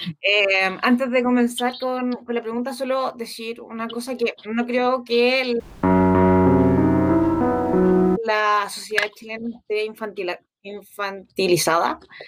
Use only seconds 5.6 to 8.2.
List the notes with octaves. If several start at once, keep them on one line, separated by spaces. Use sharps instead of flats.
F#2
F#2
C3
D#4
E4
B3
F#3